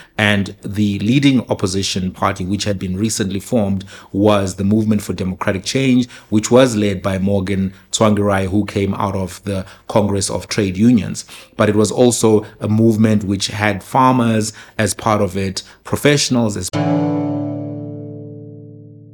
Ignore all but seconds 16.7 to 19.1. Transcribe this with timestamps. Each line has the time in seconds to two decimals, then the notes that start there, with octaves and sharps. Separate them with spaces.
16.73 A2 D3 E3